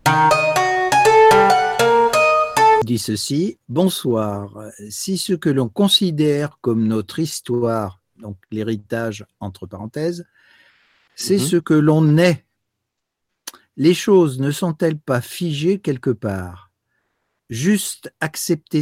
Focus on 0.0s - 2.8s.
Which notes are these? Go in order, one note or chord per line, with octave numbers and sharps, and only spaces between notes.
D#3
D#5
F#4
G#5
A4
G3
F#5
A#3
D#5
A4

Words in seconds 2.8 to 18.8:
dit ceci. Bonsoir. Si ce que l'on considère comme notre histoire, donc l'héritage entre parenthèses, c'est mhm. ce que l'on est, les choses ne sont-elles pas figées quelque part? Juste accepter